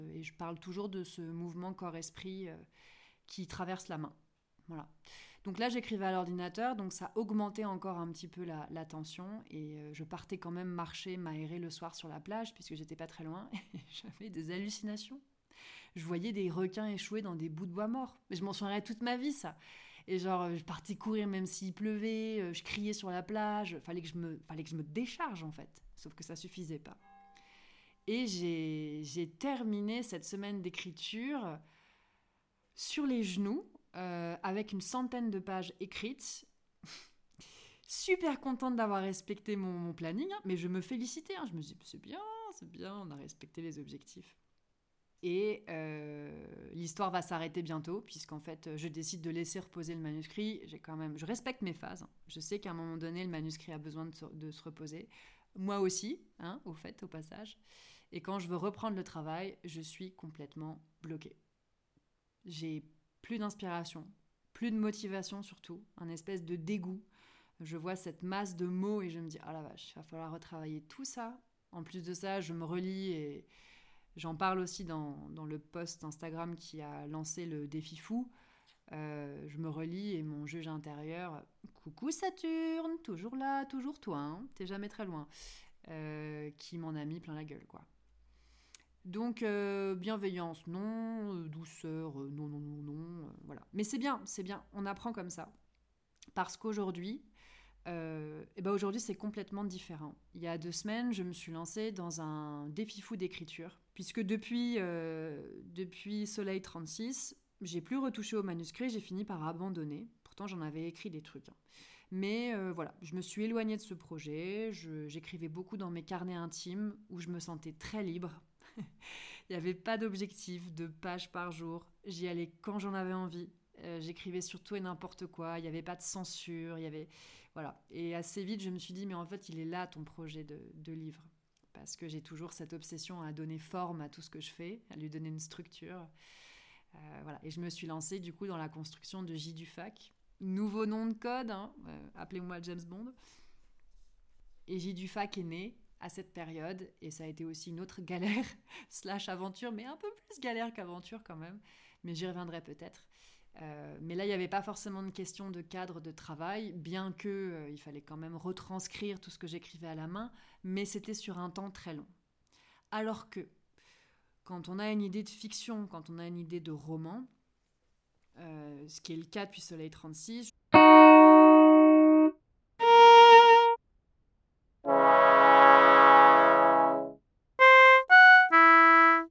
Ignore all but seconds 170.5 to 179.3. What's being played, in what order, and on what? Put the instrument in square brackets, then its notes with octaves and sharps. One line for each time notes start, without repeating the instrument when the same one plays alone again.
[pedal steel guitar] D#4 F#4
[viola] A#4
[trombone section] C#3 E3 G#3 C#4 E4
[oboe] C5
F#5
E4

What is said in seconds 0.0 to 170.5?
Et je parle toujours de ce mouvement corps-esprit euh, qui traverse la main. Voilà. Donc là, j'écrivais à l'ordinateur, donc ça augmentait encore un petit peu la, tension. Et euh, je partais quand même marcher, m'aérer le soir sur la plage, puisque j'étais pas très loin. Et j'avais des hallucinations. Je voyais des requins échouer dans des bouts de bois morts. Mais je m'en souviendrai toute ma vie, ça. Et genre, je partais courir même s'il pleuvait, euh, je criais sur la plage, fallait que je me, fallait que je me décharge en fait. Sauf que ça suffisait pas. Et j'ai terminé cette semaine d'écriture sur les genoux, euh, avec une centaine de pages écrites. Super contente d'avoir respecté mon, planning, hein. mais je me félicitais. Hein. je me suis dit, c'est bien, c'est bien, on a respecté les objectifs. Et euh, l'histoire va s'arrêter bientôt, puisqu'en fait, je décide de laisser reposer le manuscrit. J'ai quand même, je respecte mes phases. Je sais qu'à un moment donné, le manuscrit a besoin de se, reposer. Moi aussi, hein, au fait, au passage. Et quand je veux reprendre le travail, je suis complètement bloquée. J'ai plus d'inspiration, plus de motivation surtout, un espèce de dégoût. Je vois cette masse de mots et je me dis, ah la vache, il va falloir retravailler tout ça. En plus de ça, je me relis et J'en parle aussi dans, le post Instagram qui a lancé le défi fou. Euh, je me relis et mon juge intérieur, coucou Saturne, toujours là, toujours toi, hein, t'es jamais très loin, euh, qui m'en a mis plein la gueule, quoi. Donc, euh, bienveillance, non, douceur, non, non, non, non, voilà. Mais c'est bien, c'est bien, on apprend comme ça. Parce qu'aujourd'hui, euh, et ben aujourd'hui, c'est complètement différent. Il y a deux semaines, je me suis lancée dans un défi fou d'écriture, puisque depuis, euh, depuis Soleil 36, j'ai plus retouché au manuscrit, j'ai fini par abandonner. Pourtant, j'en avais écrit des trucs. Hein. Mais euh, voilà, je me suis éloignée de ce projet. J'écrivais beaucoup dans mes carnets intimes où je me sentais très libre. Il n'y avait pas d'objectif de page par jour. J'y allais quand j'en avais envie. Euh, j'écrivais sur tout et n'importe quoi. Il n'y avait pas de censure. Il y avait voilà. Et assez vite, je me suis dit, mais en fait, il est là ton projet de, livre, parce que j'ai toujours cette obsession à donner forme à tout ce que je fais, à lui donner une structure. Euh, voilà. Et je me suis lancée du coup dans la construction de J du Fac. Nouveau nom de code, hein, euh, appelez-moi James Bond. Et J du Fac est né à cette période et ça a été aussi une autre galère slash aventure, mais un peu plus galère qu'aventure quand même. Mais j'y reviendrai peut-être. Euh, mais là, il n'y avait pas forcément de question de cadre de travail, bien que euh, il fallait quand même retranscrire tout ce que j'écrivais à la main, mais c'était sur un temps très long. Alors que quand on a une idée de fiction, quand on a une idée de roman, euh, ce qui est le cas depuis Soleil 36.